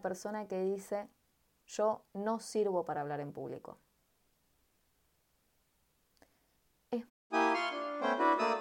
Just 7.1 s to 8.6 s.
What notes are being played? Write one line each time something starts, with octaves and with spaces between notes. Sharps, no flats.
A#3 E4 G4 G#5 D#6
F4 C6 C#6 F6
D4
A3 B3 C#4 C5 G5
D4 E4 F#4 B4
A3 A#3 D5 D#6 E6